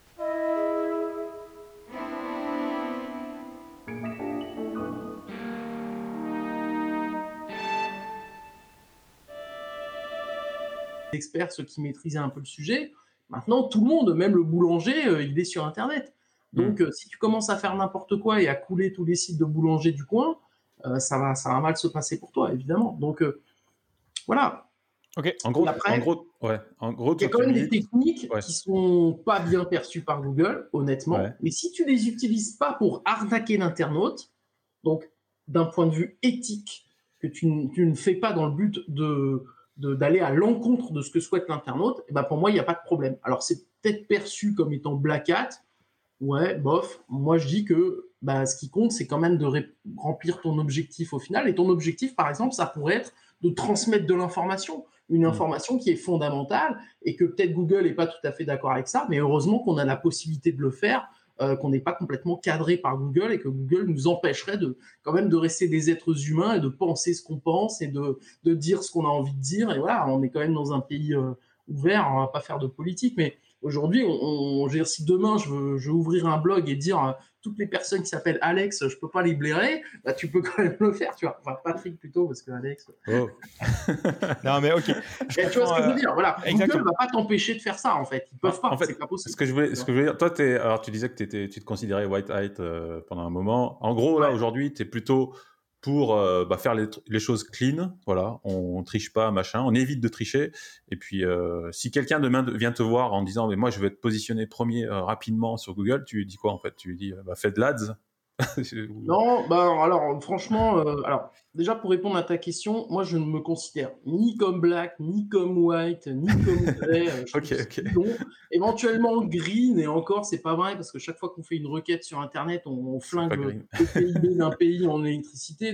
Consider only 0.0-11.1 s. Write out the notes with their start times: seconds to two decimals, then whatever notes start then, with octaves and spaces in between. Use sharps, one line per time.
0.19 E4 D#5
0.55 G#4
1.89 B3 C4 D4 E4
3.87 A#2 G#4 G#6 C#7 D7
4.03 E5 D#6 A#6 B6 E7
4.19 D4 F4 G4
4.41 F#7
4.57 A3 E4
4.75 B1 G2 B4 C#6 D#6 F#6
5.29 G3 A#3
6.11 D#4
7.49 G3 A4 A5
9.32 D5 E5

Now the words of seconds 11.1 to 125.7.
experts, ceux qui maîtrisaient un peu le sujet. Maintenant, tout le monde, même le boulanger, il est sur Internet. Donc, si tu commences à faire n'importe quoi et à couler tous les sites de boulanger du coin, ça va, ça va mal se passer pour toi, évidemment. Donc, voilà. Ok. En gros, en gros, ouais. En gros, il y a quand même des techniques qui sont pas bien perçues par Google, honnêtement. Mais si tu les utilises pas pour arnaquer l'internaute, donc d'un point de vue éthique, que tu, ne fais pas dans le but de d'aller à l'encontre de ce que souhaite l'internaute, et eh ben pour moi il n'y a pas de problème. Alors c'est peut-être perçu comme étant black hat, ouais, bof. Moi je dis que bah, ce qui compte c'est quand même de remplir ton objectif au final. Et ton objectif par exemple ça pourrait être de transmettre de l'information une mm. information qui est fondamentale et que peut-être Google n'est pas tout à fait d'accord avec ça, mais heureusement qu'on a la possibilité de le faire, euh, qu'on n'est pas complètement cadré par Google et que Google nous empêcherait de quand même de rester des êtres humains et de penser ce qu'on pense et de, de dire ce qu'on a envie de dire. Et voilà, on est quand même dans un pays euh, ouvert, on va pas faire de politique, mais Aujourd'hui, on, on, je veux dire, si demain je veux, je veux ouvrir un blog et dire euh, toutes les personnes qui s'appellent Alex, je peux pas les blairer, bah, tu peux quand même le faire, tu vois. Enfin, Patrick plutôt, parce que Alex. Oh. non, mais ok. tu vois ce que je veux dire Voilà. Exactement. Google va pas t'empêcher de faire ça, en fait. Ils peuvent pas. En fait, c'est pas possible. Ce que je voulais, ce que je veux dire, toi, es, alors tu disais que étais, tu te considérais white hat euh, pendant un moment. En gros, là, aujourd'hui, tu es plutôt pour euh, bah, faire les, les, choses clean. Voilà, on, triche pas, machin, on évite de tricher. Et puis, euh, si quelqu'un demain vient te voir en disant, mais moi, je vais être positionné premier euh, rapidement sur Google, tu lui dis quoi en fait? Tu lui dis, bah, fais de l'ads, non, bah alors franchement, euh, alors déjà pour répondre à ta question, moi je ne me considère ni comme black, ni comme white, ni comme gray. Euh, Éventuellement green et encore c'est pas vrai parce que chaque fois qu'on fait une requête sur internet, on, flingue le, PIB d'un pays en électricité.